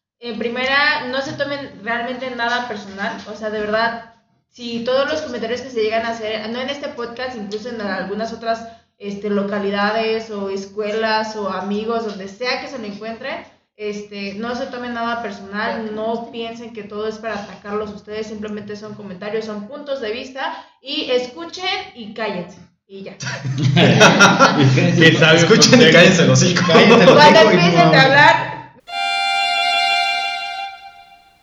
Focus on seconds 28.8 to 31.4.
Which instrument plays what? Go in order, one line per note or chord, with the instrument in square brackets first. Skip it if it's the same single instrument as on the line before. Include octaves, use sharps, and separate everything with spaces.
[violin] F5 G5